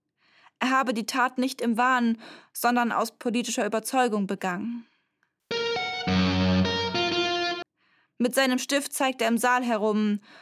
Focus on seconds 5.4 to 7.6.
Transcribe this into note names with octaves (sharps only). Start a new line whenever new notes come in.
A#4
F#5
F#2
A#4
F4
F4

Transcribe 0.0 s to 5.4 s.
Er habe die Tat nicht im Wahn, sondern aus politischer Überzeugung begangen.